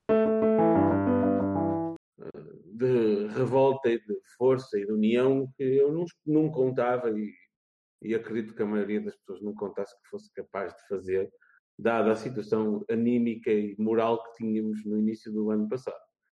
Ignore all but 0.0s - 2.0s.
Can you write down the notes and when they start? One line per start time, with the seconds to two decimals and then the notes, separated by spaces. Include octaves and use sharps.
0.09 A3
0.25 A3
0.42 A3
0.58 E3
0.75 G2
0.91 G2
1.07 B3
1.23 G2
1.40 G2
1.55 E3